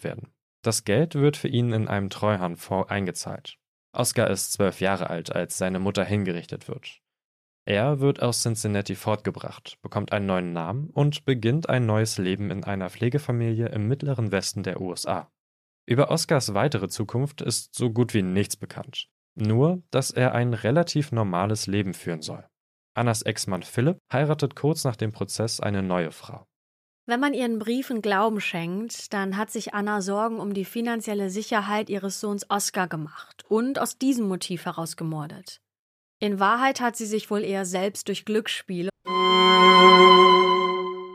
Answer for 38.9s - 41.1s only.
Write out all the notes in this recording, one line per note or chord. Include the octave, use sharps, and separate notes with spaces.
F#3 C6